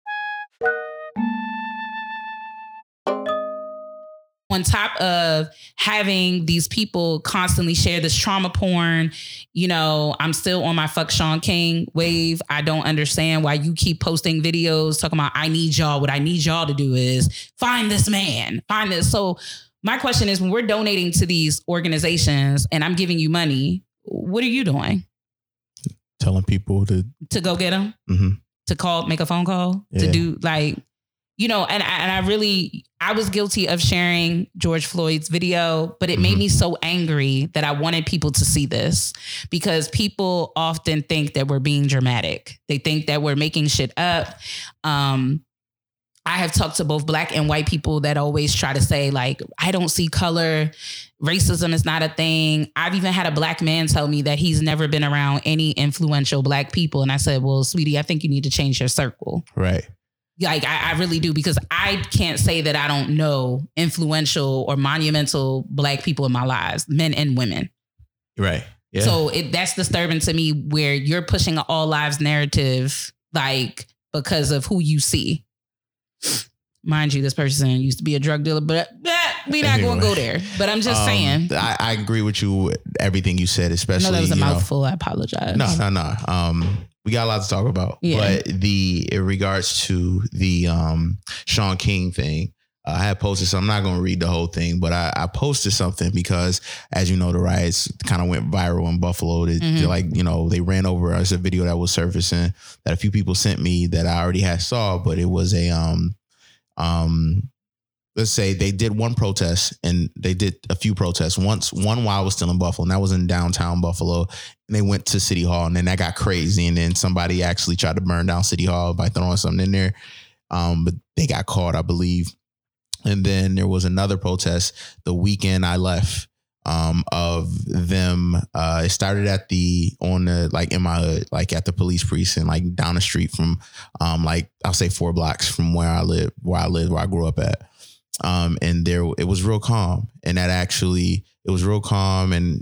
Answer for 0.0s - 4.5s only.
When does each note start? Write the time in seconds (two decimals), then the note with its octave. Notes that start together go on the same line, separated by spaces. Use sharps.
0.06 G#5
0.61 A#4 D#5 F#5 F#6
1.16 G#3 A#3 A5
3.07 G#3 C4 D5
3.26 D#5 D#6